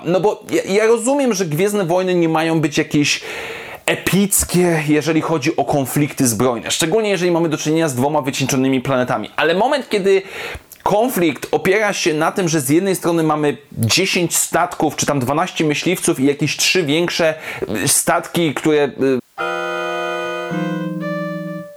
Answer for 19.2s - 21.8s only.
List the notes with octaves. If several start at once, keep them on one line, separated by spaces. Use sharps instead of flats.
F3 B4 D#5 F5 G5 E6 F6
E3 F#3 D#4 C5
D5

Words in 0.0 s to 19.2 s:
No bo ja, ja rozumiem, że Gwiezdne Wojny nie mają być jakieś epickie, jeżeli chodzi o konflikty zbrojne. Szczególnie jeżeli mamy do czynienia z dwoma wycieńczonymi planetami. Ale moment, kiedy konflikt opiera się na tym, że z jednej strony mamy 10 statków, czy tam 12 myśliwców i jakieś trzy większe y, statki, które